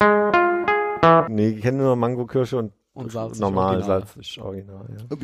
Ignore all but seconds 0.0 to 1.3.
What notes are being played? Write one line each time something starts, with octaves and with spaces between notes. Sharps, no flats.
G#3
F4
G#4
E3